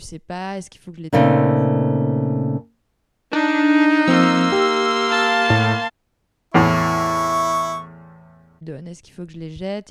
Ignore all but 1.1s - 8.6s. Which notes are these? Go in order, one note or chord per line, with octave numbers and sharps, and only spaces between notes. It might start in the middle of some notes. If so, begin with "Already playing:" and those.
A#2 C#3 A3 C4 D#4
D4 D#4
F3 A#3 C4 C6 E6
G4
F5 A5
A2
E2 A2 E4 C#6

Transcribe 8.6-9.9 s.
donne, est-ce qu'il faut que je les jette,